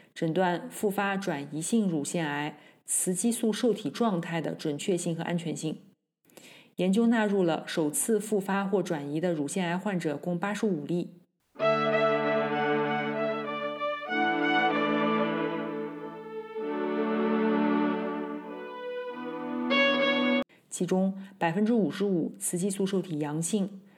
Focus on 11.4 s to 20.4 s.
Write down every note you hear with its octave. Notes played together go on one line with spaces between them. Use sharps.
D3 A3 D4 E5
E5
E5
F#5
F#5
E5
D5
D5
E3 A3 D4 F#5
F#5
D5
B4
A4
A4
F#3 A3 D4
B4
E3 B3 D4
C#5
C#5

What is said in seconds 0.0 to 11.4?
诊断复发转移性乳腺癌雌激素受体状态的准确性和安全性。研究纳入了首次复发或转移的乳腺癌患者共八十五例，